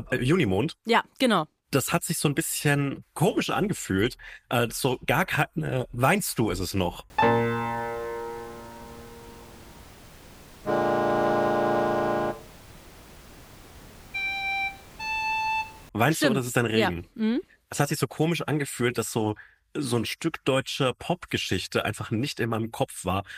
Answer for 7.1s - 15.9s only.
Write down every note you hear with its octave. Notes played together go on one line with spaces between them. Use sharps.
A#2 A5
A#2 D3 G#3
G5
A5